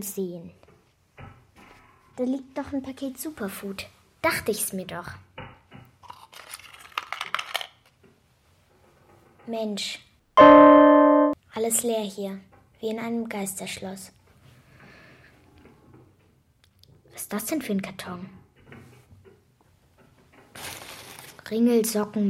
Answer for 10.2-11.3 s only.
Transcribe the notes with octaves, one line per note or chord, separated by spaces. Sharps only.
D4 C5 D5 D#5 C6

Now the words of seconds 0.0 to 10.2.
sehen. Da liegt doch ein Paket Superfood. Dachte ich's mir doch. Mensch,